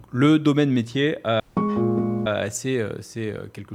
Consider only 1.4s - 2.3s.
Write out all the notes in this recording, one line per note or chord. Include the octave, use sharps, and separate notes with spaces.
G#3 C#6
A#2
G#3